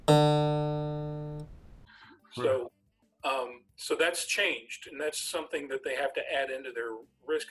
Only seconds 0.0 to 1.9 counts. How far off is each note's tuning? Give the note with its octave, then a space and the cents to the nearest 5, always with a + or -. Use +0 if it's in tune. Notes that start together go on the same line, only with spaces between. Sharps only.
D3 +30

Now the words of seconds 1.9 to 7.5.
So, um, so that's changed, and that's something that they have to add into their risk